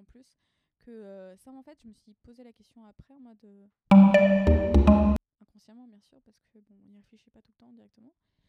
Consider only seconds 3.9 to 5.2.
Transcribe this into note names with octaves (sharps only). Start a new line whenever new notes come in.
G3
D5
D#2
C#2
G#3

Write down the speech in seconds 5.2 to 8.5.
inconsciemment, bien sûr, parce que bon, on n'y réfléchit pas tout le temps directement,